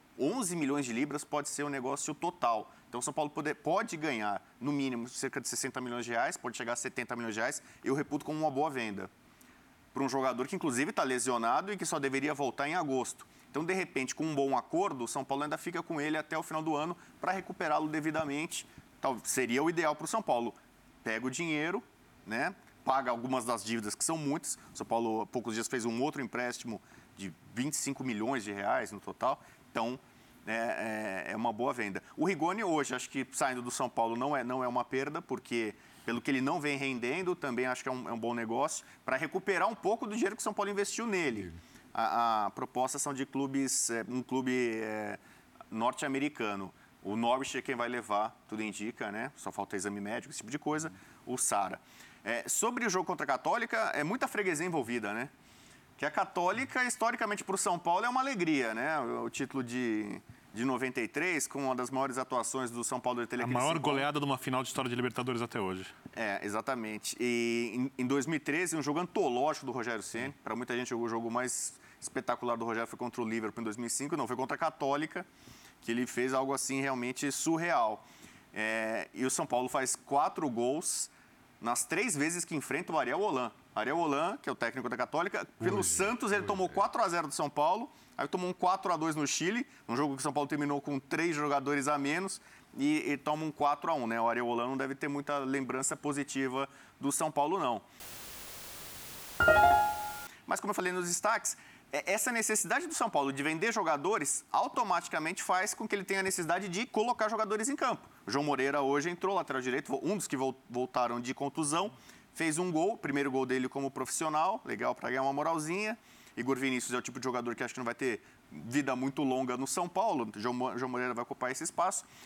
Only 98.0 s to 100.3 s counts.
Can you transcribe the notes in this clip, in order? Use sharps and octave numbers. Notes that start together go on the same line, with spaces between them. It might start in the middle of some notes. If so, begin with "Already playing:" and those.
F6
D#5
G#5
F5
G#5